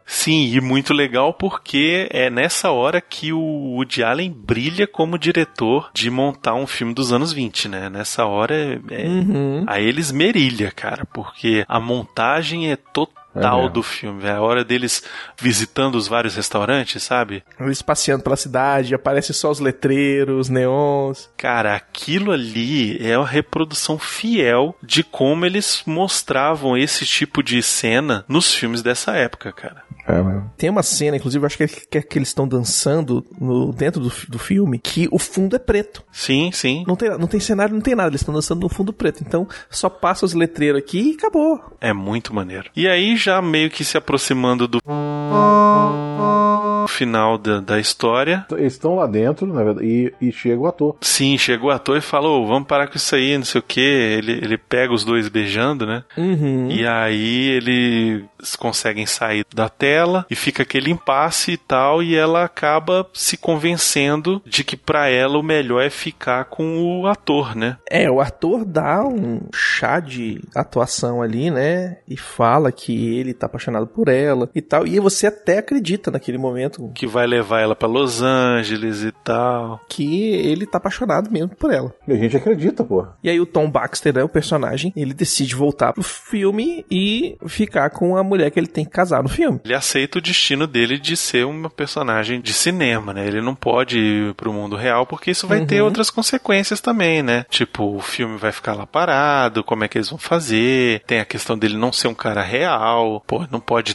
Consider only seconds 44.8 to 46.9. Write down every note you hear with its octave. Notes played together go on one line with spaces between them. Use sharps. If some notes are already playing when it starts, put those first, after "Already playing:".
D3
G#3
D3
G#3
G#3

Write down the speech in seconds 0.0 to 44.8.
Sim, e muito legal porque é nessa hora que o Woody Allen brilha como diretor de montar um filme dos anos 20, né? Nessa hora, é, é- Uhum. aí ele esmerilha, cara, porque a montagem é total mesmo. do filme. É a hora deles visitando os vários restaurantes, sabe? Eles passeando pela cidade, aparecem só os letreiros, neons. Cara, aquilo ali é uma reprodução fiel de como eles mostravam esse tipo de cena nos filmes dessa época, cara. É, mas... Tem uma cena, inclusive, eu acho que, que, que eles estão dançando no, dentro do, do filme, que o fundo é preto. Sim, sim. Não tem, não tem cenário, não tem nada. Eles estão dançando no fundo preto. Então, só passa os letreiros aqui e acabou. É muito maneiro. E aí, já meio que se aproximando do